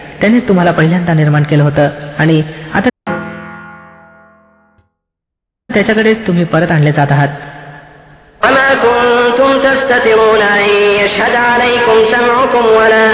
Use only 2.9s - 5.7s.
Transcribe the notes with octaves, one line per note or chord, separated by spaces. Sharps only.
E2 G#2 F3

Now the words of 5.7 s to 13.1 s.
त्याच्याकडेच तुम्ही परत आणले जात आहात وما كنتم تستترون أن يشهد عليكم سمعكم ولا